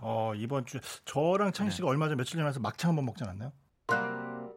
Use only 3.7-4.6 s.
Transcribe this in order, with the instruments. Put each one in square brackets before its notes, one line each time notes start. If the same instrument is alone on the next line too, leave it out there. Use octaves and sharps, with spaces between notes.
[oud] C3 A#3 C4 [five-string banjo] F#3 G3 A#4 [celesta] C6 F#6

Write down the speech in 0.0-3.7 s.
어 이번 주 저랑 창희 네. 씨가 얼마 전 며칠 전에 와서 막창 한번 먹지 않았나요?